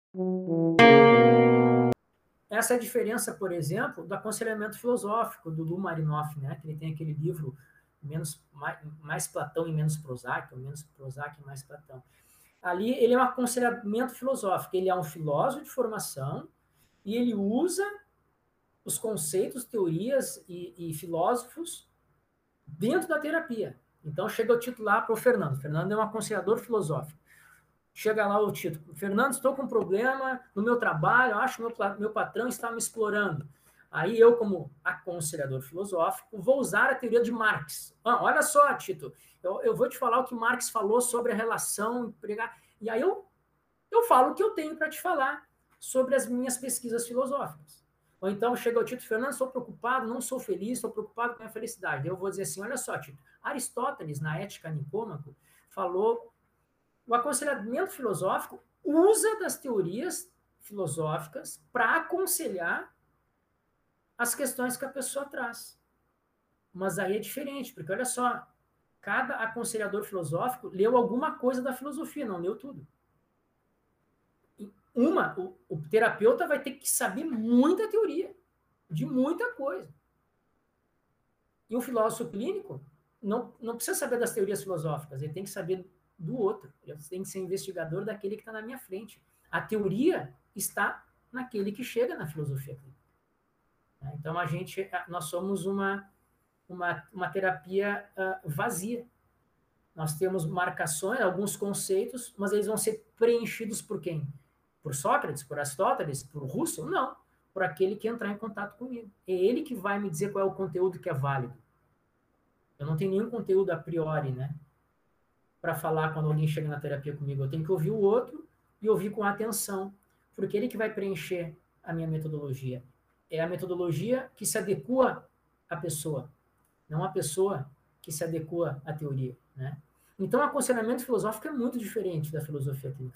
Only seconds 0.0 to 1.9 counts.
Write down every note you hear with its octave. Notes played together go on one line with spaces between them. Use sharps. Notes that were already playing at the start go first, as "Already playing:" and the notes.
F#3
E3
C#3 A#3
B2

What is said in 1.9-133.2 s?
Essa é a diferença, por exemplo, do aconselhamento filosófico do Lu Marinoff, né? que ele tem aquele livro menos mais, mais Platão e menos Prozac, ou menos Prozac e mais Platão. Ali ele é um aconselhamento filosófico, ele é um filósofo de formação e ele usa os conceitos, teorias e, e filósofos dentro da terapia. Então chega o título lá para o Fernando. O Fernando é um aconselhador filosófico. Chega lá o título. Fernando, estou com um problema no meu trabalho, acho que meu, meu patrão está me explorando. Aí eu, como aconselhador filosófico, vou usar a teoria de Marx. Ah, olha só, Tito, eu, eu, vou te falar o que Marx falou sobre a relação empregar. E aí eu, eu falo o que eu tenho para te falar sobre as minhas pesquisas filosóficas. Ou então chega o Tito Fernando, sou preocupado, não sou feliz, estou preocupado com a minha felicidade. Eu vou dizer assim: olha só, Tito, Aristóteles, na Ética Nicômaco, falou o aconselhamento filosófico usa das teorias filosóficas para aconselhar as questões que a pessoa traz. Mas aí é diferente, porque olha só, cada aconselhador filosófico leu alguma coisa da filosofia, não leu tudo uma, o, o terapeuta vai ter que saber muita teoria, de muita coisa. E o filósofo clínico não, não precisa saber das teorias filosóficas, ele tem que saber do outro. Ele tem que ser investigador daquele que está na minha frente. A teoria está naquele que chega na filosofia clínica. Né? Então a gente, nós somos uma uma, uma terapia uh, vazia. Nós temos marcações, alguns conceitos, mas eles vão ser preenchidos por quem? Por Sócrates, por Aristóteles, por Russell? Não. Por aquele que entrar em contato comigo. É ele que vai me dizer qual é o conteúdo que é válido. Eu não tenho nenhum conteúdo a priori, né? Para falar quando alguém chega na terapia comigo. Eu tenho que ouvir o outro e ouvir com atenção. Porque ele que vai preencher a minha metodologia. É a metodologia que se adequa à pessoa, não a pessoa que se adequa à teoria, né? Então, aconselhamento filosófico é muito diferente da filosofia clínica.